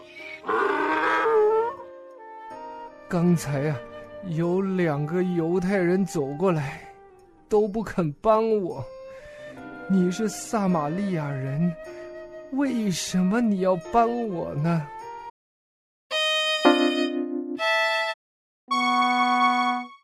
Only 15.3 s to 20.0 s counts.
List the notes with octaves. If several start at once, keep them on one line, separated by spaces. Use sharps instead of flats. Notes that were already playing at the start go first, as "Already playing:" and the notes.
D#5
C4 D4 F4
E5 A5
B3 C#6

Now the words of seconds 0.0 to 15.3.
刚才呀。有两个犹太人走过来，都不肯帮我。你是撒玛利亚人，为什么你要帮我呢？